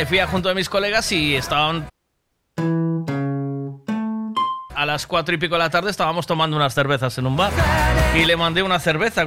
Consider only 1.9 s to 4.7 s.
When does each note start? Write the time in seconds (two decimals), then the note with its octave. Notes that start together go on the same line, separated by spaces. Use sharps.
2.58 E3
3.08 C#3
3.88 A3
4.37 C6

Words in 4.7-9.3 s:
a las cuatro y pico de la tarde estábamos tomando unas cervezas en un bar. Y le mandé una cerveza